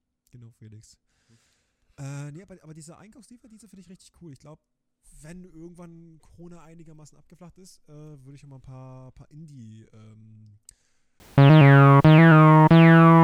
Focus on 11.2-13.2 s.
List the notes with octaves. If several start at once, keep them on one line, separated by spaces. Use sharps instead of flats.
C#3
D#3
C#3
D#3
E3
D#3
E3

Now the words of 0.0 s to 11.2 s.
Genau, Felix. Hm. Äh, nee, aber, aber diese Einkaufslieferdienste finde ich richtig cool. Ich glaube, wenn irgendwann Corona einigermaßen abgeflacht ist, äh, würde ich mal ein paar, paar Indie- ähm,